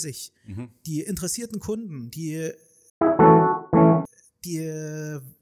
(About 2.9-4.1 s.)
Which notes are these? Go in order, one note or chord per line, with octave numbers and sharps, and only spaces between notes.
E4 G#4
E3 A3 C#4 F#4 A4
E3 A3 C#4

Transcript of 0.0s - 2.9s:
sich. Mhm. Die interessierten Kunden, die